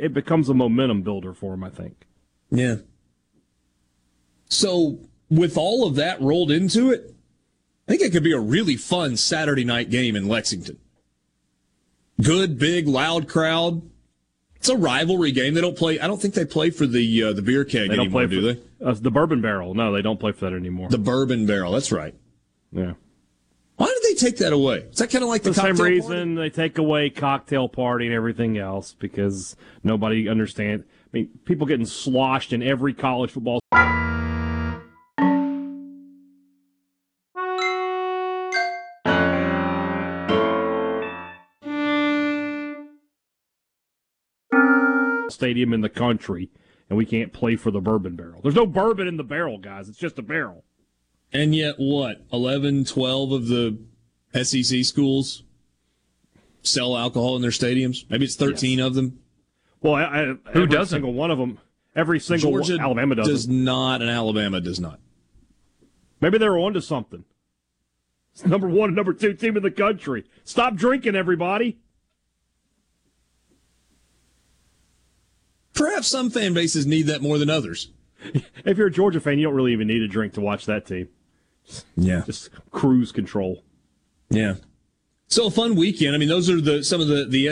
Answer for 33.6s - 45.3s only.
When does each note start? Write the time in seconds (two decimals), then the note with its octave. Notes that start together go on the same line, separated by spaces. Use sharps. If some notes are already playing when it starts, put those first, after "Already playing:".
33.72 E2 A#3 B5 F6 B6
35.18 F#3 C#4
37.37 F#4
37.58 E6 C7
38.52 F5 G6 C7
39.06 F2 A3 C#4 F4 F#6
39.33 G3 C4
40.29 A3 C4 E4 C#5 F5 C6
41.02 A5
41.66 D4
44.52 C4 C#4 A#4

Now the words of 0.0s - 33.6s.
it becomes a momentum builder for them, I think. Yeah. So, with all of that rolled into it, I think it could be a really fun Saturday night game in Lexington. Good, big, loud crowd. It's a rivalry game. They don't play. I don't think they play for the uh, the beer keg they don't anymore, play for, do they? Uh, the bourbon barrel. No, they don't play for that anymore. The bourbon barrel. That's right. Yeah. Why did they take that away? Is that kind of like the, the same reason party? they take away cocktail party and everything else because nobody understands. I mean, people getting sloshed in every college football